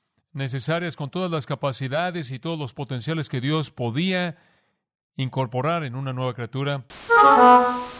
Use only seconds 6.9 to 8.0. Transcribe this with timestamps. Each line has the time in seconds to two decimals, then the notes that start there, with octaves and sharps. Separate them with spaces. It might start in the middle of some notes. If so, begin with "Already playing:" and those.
7.10 A#4
7.16 G#4
7.23 C#4
7.30 A4
7.36 B3